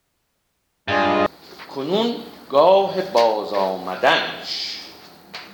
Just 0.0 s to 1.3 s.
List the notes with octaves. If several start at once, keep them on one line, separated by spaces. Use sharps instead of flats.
G2 G#3 D4 F4 G#4 D#5